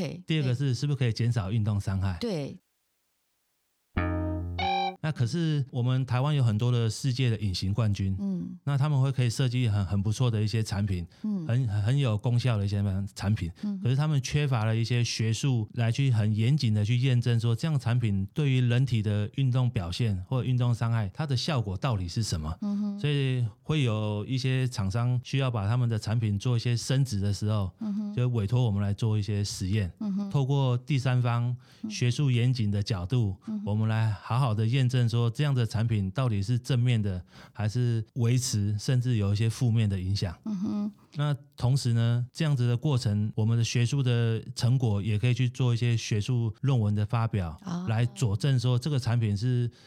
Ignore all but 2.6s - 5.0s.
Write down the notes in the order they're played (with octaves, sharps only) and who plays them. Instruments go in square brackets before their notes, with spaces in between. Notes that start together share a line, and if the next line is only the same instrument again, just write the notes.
[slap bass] F2 [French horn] D#4
[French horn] F#3 [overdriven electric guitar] F#5 G5